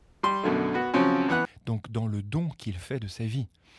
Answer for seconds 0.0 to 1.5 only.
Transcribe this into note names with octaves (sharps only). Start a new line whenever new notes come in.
G3 C6
F#2 B2 D3 A3
B3 F#4
C#3 F3 F#3 C4 C#4
E3 B3 F#5 F#6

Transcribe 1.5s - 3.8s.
donc dans le don qu'il fait de sa vie.